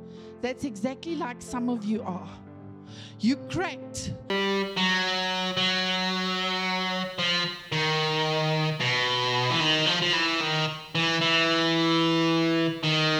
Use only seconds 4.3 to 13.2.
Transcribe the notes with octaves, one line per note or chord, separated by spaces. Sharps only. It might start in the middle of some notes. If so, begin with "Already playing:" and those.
Already playing: G3
F#3
F#3
F3
D#3
B2
E3
D#3
F3
F3
E3
D#3
E3
E3
D#3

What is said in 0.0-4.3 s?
That's exactly like some of you are. You cracked